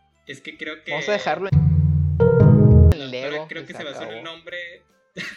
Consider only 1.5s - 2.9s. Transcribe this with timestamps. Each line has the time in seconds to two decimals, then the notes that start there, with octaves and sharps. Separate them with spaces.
1.52 F2 D3 E3
2.20 C3 F3 A#4 B4
2.40 G#2 B2 D3 D#3 G#3
2.71 E2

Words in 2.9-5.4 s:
en Lego Creo que se se basó en el nombre.